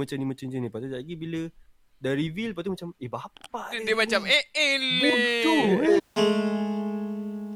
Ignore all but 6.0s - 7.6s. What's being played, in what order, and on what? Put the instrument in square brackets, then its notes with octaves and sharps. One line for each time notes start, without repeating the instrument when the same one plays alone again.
[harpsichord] G#3 A3